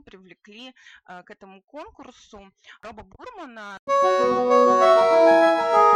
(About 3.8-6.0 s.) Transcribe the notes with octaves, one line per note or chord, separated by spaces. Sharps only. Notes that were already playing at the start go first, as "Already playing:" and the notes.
C#5
F#4
B3
B3
C#5
F#4
E5
A#4
E4
G#5
E5
A#4
G#4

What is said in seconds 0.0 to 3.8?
привлекли э, к этому конкурсу Роба Бурмана,